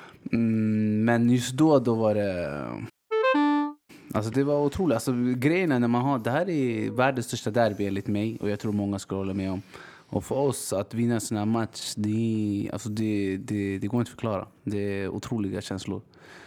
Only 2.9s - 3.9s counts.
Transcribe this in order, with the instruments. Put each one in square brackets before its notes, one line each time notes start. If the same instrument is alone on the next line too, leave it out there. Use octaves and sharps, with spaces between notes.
[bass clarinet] A4
C5
D4